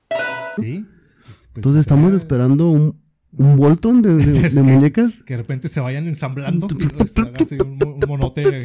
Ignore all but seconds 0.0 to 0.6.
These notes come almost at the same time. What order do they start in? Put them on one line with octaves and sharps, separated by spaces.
E5 A#5 B4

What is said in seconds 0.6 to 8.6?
Sí. Pues, Entonces estamos esperando un, un Voltron de, muñecas. Que de repente se vayan ensamblando y un, un monote.